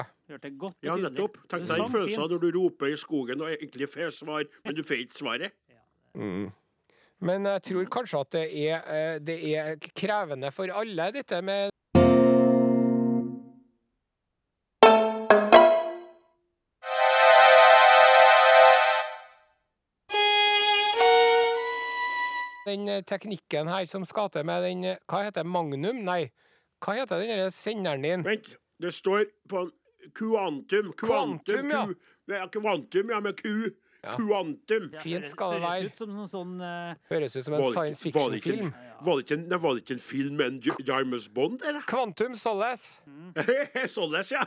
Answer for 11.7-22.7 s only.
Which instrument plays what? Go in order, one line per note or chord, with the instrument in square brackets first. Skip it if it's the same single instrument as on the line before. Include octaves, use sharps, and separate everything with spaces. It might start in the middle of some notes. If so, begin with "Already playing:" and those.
[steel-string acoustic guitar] C3 A#3 C4 F4
[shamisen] A3 A4
G#3
F4 E5 B5
[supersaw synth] C5 D#5 E5 F#5 G5 A5
[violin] G#4
A#4 F#5
B5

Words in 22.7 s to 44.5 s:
den eh, teknikken her som skal til med den eh, Hva heter? Magnum? Nei. Hva heter den derre senderen din? Vent, det står på Kuantum. Kuantum. Kvantum, ja. Ku, ja. Kvantum, ja, med ku. Ja. Fint skal det være. Høres ut som noen sånn uh... Høres ut som en science en- fiction-film. Var det ikke en- var det ikke en film med en Jarmus James Bond, eller? Quantum Mm. Således, ja.